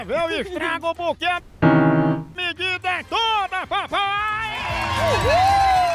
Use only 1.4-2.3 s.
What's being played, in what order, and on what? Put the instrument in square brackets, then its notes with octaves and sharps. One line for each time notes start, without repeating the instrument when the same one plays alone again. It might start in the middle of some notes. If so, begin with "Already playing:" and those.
[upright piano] C3 D#3 E3 C#4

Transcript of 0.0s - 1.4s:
ver o estrago porque a